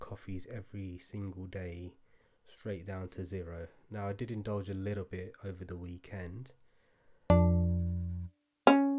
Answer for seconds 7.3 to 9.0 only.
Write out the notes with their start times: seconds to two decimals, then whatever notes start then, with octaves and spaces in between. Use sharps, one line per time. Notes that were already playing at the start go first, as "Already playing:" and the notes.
Already playing: F2 D4
8.67 C#4